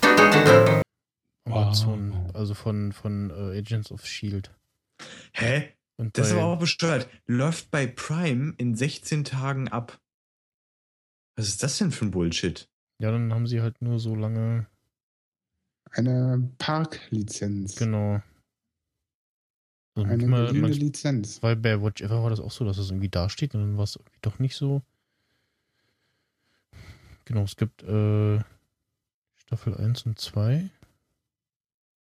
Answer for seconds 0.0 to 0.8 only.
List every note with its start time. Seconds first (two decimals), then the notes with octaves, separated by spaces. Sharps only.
0.02 B3 D4 D#4 F#4 G4
0.17 G#3 D#4 C#5
0.32 D3 D#3 F#4 F#5 A5
0.46 A2 F3 C4 E4
0.66 D#3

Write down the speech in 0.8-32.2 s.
Amazon. Wow. Also von, von äh, Agents of Shield. Hä? Und Das ist aber auch besteuert. Läuft bei Prime in 16 Tagen ab. Was ist das denn für ein Bullshit? Ja, dann haben sie halt nur so lange, Eine Parklizenz. genau. Also Eine manch- Lizenz. Weil bei Watch Ever war das auch so, dass es irgendwie dasteht und dann war es irgendwie doch nicht so. Genau, es gibt äh, Staffel 1 und 2.